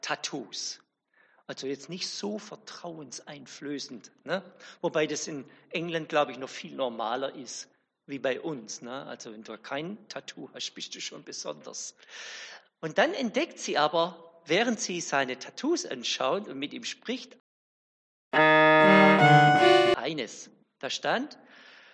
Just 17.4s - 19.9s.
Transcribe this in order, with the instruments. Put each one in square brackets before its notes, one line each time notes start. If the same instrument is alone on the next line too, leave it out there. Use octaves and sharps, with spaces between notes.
[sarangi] D#3
[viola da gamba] G3
[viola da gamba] D3 D#3 [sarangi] F#5
[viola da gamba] F4 F#4 D5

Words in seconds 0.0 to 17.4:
Tattoos. Also jetzt nicht so vertrauenseinflößend. Ne? Wobei das in England, glaube ich, noch viel normaler ist wie bei uns. Ne? Also wenn du kein Tattoo hast, bist du schon besonders. Und dann entdeckt sie aber, während sie seine Tattoos anschaut und mit ihm spricht,